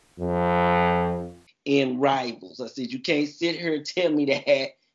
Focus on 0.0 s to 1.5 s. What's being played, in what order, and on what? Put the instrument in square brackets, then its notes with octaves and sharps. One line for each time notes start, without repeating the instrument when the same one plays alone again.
[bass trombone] F2